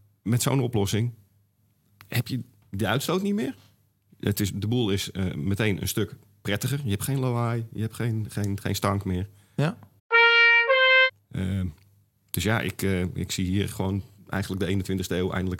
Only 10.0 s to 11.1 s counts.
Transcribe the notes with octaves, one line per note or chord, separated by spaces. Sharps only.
A#4
C5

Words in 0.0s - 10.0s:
met zo'n oplossing heb je de uitstoot niet meer. Het is, de boel is meteen een stuk prettiger. Je hebt geen lawaai, je hebt geen, geen, geen stank meer. Ja.